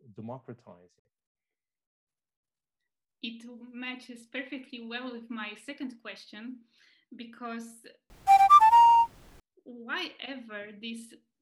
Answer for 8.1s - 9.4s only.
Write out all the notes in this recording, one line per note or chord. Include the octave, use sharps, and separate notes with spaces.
G5
G5
D6
A5
A#5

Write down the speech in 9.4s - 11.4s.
why ever this